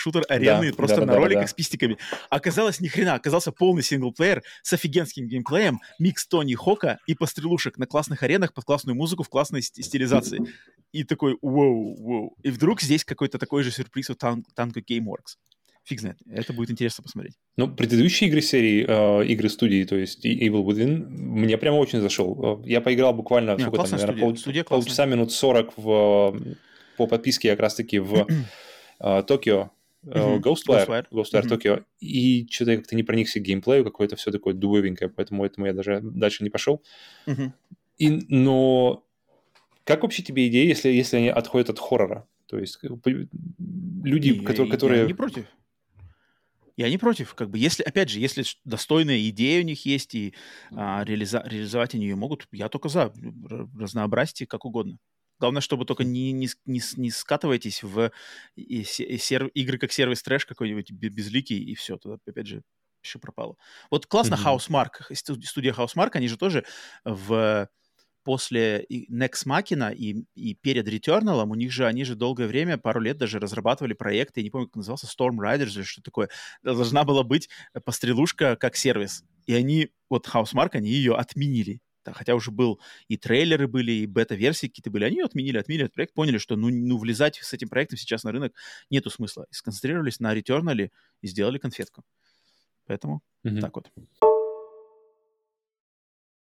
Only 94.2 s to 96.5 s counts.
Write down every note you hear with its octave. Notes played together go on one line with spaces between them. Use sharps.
A4 D#5 A5 C#6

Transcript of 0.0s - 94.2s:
шутер аренный да, просто да, на да, роликах да, да. с пистиками. Оказалось, ни хрена, оказался полный синглплеер с офигенским геймплеем, микс Тони Хока и пострелушек на классных аренах под классную музыку в классной стилизации. И такой, воу, воу. И вдруг здесь какой-то такой же сюрприз у Tango Gameworks. Фиг знает. Это будет интересно посмотреть. Ну, предыдущие игры серии, э, игры студии, то есть Evil Within, мне прямо очень зашел. Я поиграл буквально, Не, сколько там, наверное, пол, студия полчаса, минут 40 в по подписке как раз-таки в uh, Токио, uh, Ghostwire, Ghostwire, Tokyo, и что-то я как-то не проникся к геймплею, какое-то все такое дуевенькое, поэтому этому я даже дальше не пошел. И, но как вообще тебе идея, если, если они отходят от хоррора? То есть люди, не, которые... Я, которые... Я не против. Я не против. Как бы, если, опять же, если достойная идея у них есть и а, реализа- реализовать они ее могут, я только за. Разнообразьте как угодно. Главное, чтобы только не, не, не, не скатывайтесь в и, и сер, игры как сервис трэш какой-нибудь безликий, и все, тогда, опять же, еще пропало. Вот классно mm-hmm. Housemark, студия Housemark, они же тоже в после Next Machina и, и перед Returnal, у них же, они же долгое время, пару лет даже разрабатывали проекты, я не помню, как назывался, Storm Riders или что такое. Должна была быть пострелушка как сервис. И они, вот Housemark, они ее отменили хотя уже был и трейлеры были, и бета-версии какие-то были, они отменили, отменили этот проект, поняли, что ну, ну влезать с этим проектом сейчас на рынок нету смысла. И сконцентрировались на Returnal и сделали конфетку. Поэтому mm-hmm. так вот.